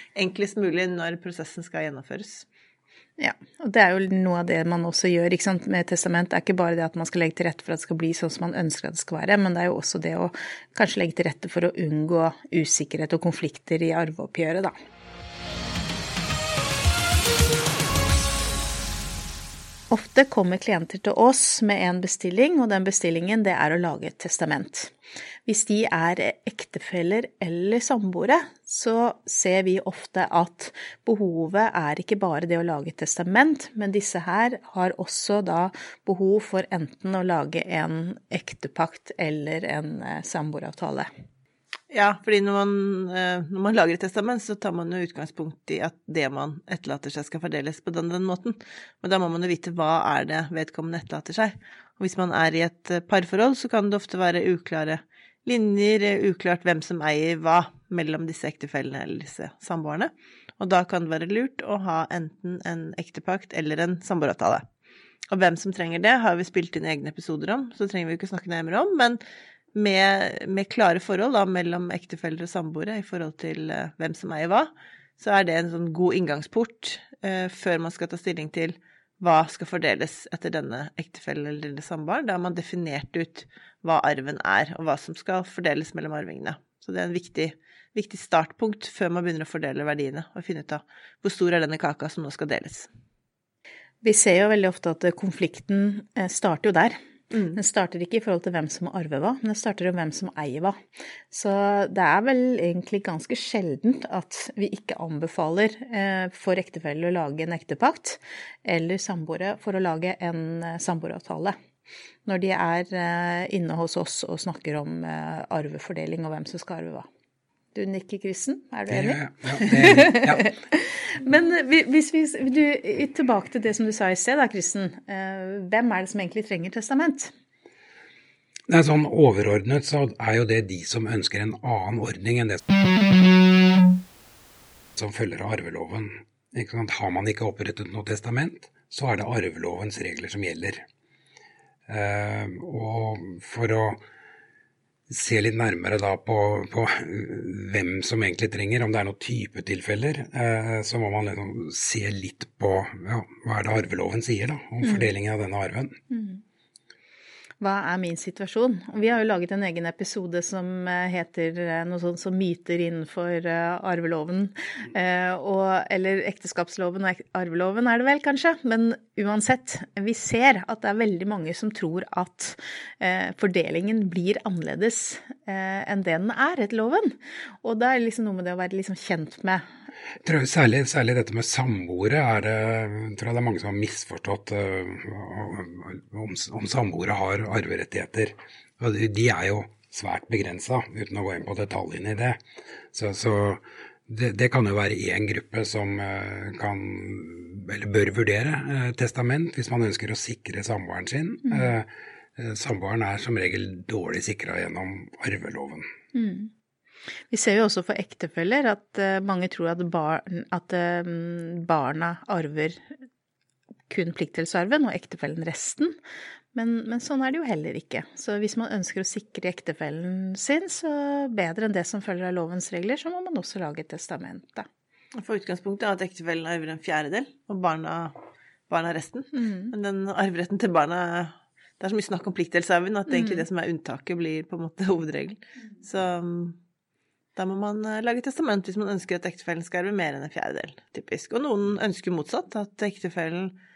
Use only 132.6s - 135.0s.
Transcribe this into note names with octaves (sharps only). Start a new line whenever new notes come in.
G3
F#3
A3
G3
F#3
F#3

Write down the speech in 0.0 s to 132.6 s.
enklest mulig når prosessen skal gjennomføres. Ja, og det er jo noe av det man også gjør ikke sant, med testament. Det er ikke bare det at man skal legge til rette for at det skal bli sånn som man ønsker at det skal være, men det er jo også det å kanskje legge til rette for å unngå usikkerhet og konflikter i arveoppgjøret, da. Ofte kommer klienter til oss med en bestilling, og den bestillingen det er å lage et testament. Hvis de er ektefeller eller samboere, så ser vi ofte at behovet er ikke bare det å lage et testament, men disse her har også da behov for enten å lage en ektepakt eller en eh, samboeravtale. Ja, fordi når man, eh, når man, lager et testament, så tar man jo utgangspunkt i at det man etterlater seg, skal fordeles på den, den måten. Men da må man jo vite hva er det vedkommende etterlater seg. Og hvis man er i et eh, parforhold, så kan det ofte være uklare linjer, uklart hvem som eier hva mellom disse ektefellene eller disse samboerne. Og da kan det være lurt å ha enten en ektepakt eller en samboeravtale. Og hvem som trenger det, har vi spilt inn egne episoder om, så trenger vi ikke snakke nærmere om. Men med, med klare forhold da, mellom ektefeller og samboere i forhold til uh, hvem som eier hva, så er det en sånn god inngangsport uh, før man skal ta stilling til hva skal fordeles etter denne ektefelle eller denne samboeren. Da har man definert ut hva arven er, og hva som skal fordeles mellom arvingene. Så det er en viktig, viktig startpunkt før man begynner å fordele verdiene, og finne ut av hvor stor er denne kaka som nå skal deles. Vi ser jo veldig ofte at konflikten eh, starter jo der. Den starter ikke i forhold til hvem som arver hva, men den starter om hvem som eier hva. Så det er vel egentlig ganske sjeldent at vi ikke anbefaler eh, for ektefeller å lage en ektepakt, eller samboere for å lage en eh, samboeravtale. Når de er eh, inne hos oss og snakker om arvefordeling og hvem som skal arve hva. Du nikker, Kristen. Er du enig? Ja, det, ja. Men hvis vi du, Tilbake til det som du sa i sted, da, Kristen. Hvem er det som egentlig trenger testament? Nei, sånn Overordnet så er jo det de som ønsker en annen ordning enn det